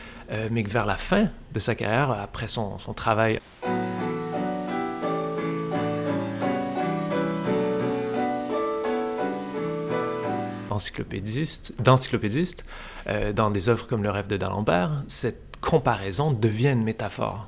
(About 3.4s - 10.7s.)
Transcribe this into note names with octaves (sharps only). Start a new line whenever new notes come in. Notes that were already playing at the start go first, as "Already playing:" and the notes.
A2 F#3 B3 F#4 B4
E3 B3 F#4 A4
F#3 B3 D4 F#4
B3 E4 G4
E3 A3 C#4 G4 D5
C#3 E3 A3
A2 E3 A3 D4 F#4
A2 G3 C#4
C#3 G3 B3 F#4 C#5
E3 G3 D4 F#4
E3 G3 C#4 E4 B4
B2 F#3 A3 D4 A4
B2 A3 C#4
B3 D4 F#4
A3 E4 A4 D5
B3 E4 A4 C#5
C#3 G3 D4 F#4 B4
E3 A3 D4 A4
B2 A3 E4 B4 D5
A2 G3 B3 D4 F#4